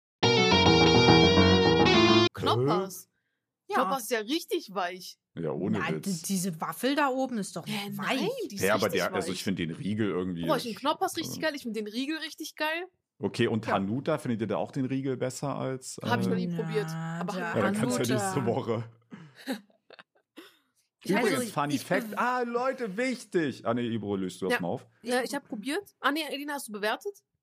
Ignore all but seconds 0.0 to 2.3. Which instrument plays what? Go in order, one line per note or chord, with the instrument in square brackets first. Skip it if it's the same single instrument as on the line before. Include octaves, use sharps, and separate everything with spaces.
[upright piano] B2 [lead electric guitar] A#4
[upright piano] F#3 [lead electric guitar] A4
[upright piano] F#1 [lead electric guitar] A#4
[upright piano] E2 [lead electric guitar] A#4
[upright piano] E2
[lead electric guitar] A#4
[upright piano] B2
E2
F#1
F#1
F#3
E2
E2
[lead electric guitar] F#4
[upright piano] A2 [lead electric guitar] F4
[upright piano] A2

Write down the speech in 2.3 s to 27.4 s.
Knoppers. Ja. Knoppers ist ja richtig weich. Ja, ohne Nein, Witz. diese Waffel da oben ist doch Hä, weich. nein, die ist Ja, aber der, also ich finde den Riegel irgendwie. Boah, ich finde Knoppers richtig geil. Ich finde den Riegel richtig geil. Okay, und Hanuta, findet ihr da auch den Riegel besser als? Hab ich noch äh, nie Na, probiert. Aber Ja, dann kannst du ja Hanuta. nächste Woche. Übrigens, Also, Funny ich- Fact. Ah, Leute, wichtig. Ah, nee, Ibro, löst du das Ja. mal auf. äh, ich habe probiert. Ah nee, Elina, hast du bewertet?